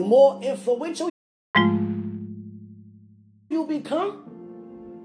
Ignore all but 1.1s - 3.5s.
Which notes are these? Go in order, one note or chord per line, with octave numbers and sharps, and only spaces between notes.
G#2 F3 G#3 A3 F4